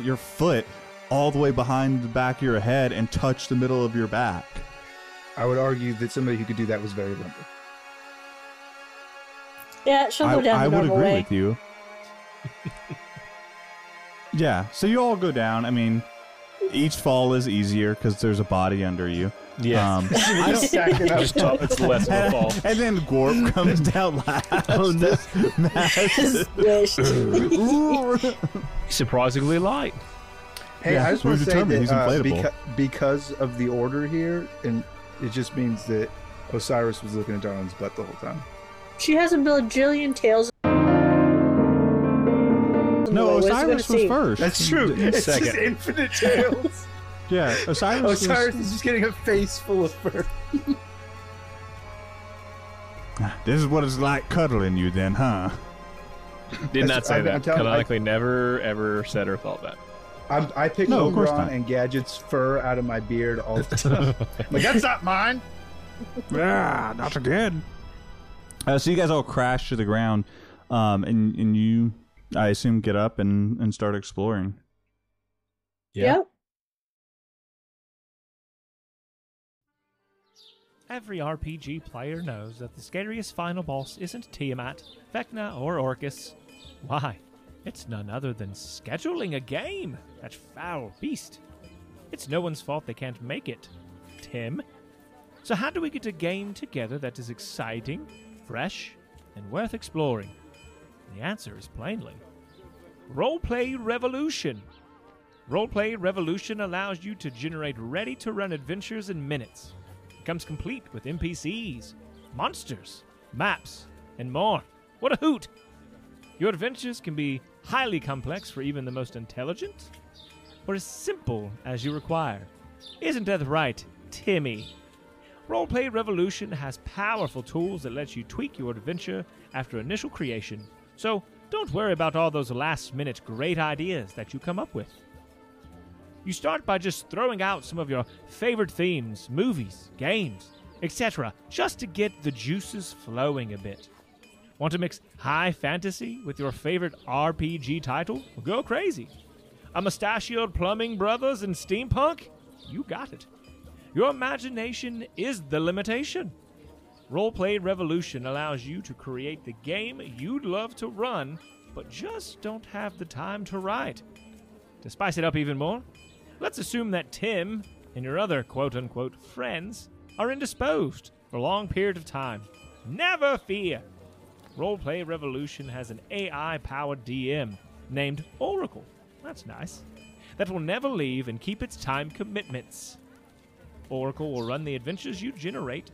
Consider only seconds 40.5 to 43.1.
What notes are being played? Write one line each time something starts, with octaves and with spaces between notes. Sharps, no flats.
F2 D3 C4 D#4
D4 F4
C4 D#4
A3 C4
F2 D3 G3 A#3
A3
A3 C4
A#3 D4
A2 A#3 D4
A#3 D4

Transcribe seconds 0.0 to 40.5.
your foot all the way behind the back of your head and touch the middle of your back. I would argue that somebody who could do that was very limber. yeah, she'll I, go down I the would agree way. with you. yeah, so you all go down. I mean, each fall is easier because there's a body under you. Yeah. Um, I don't stack it up. Just top, it's less of a fall. and then Gorp comes down last. on this Surprisingly light. Hey, Yeah, I just we're want to say determined. He's that uh, beca- because of the order here, and it just means that Osiris was looking at Darlin's butt the whole time. she has a bajillion tails